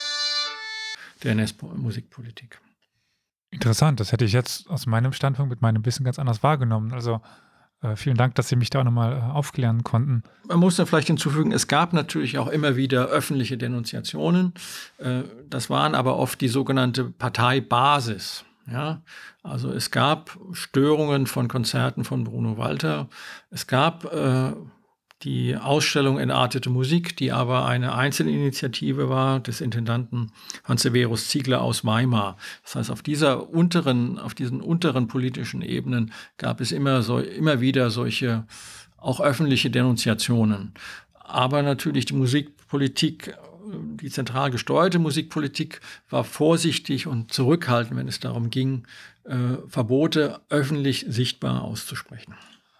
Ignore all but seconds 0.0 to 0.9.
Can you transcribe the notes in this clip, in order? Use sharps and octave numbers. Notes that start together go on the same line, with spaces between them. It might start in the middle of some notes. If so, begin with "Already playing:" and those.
Already playing: D4 D5
A4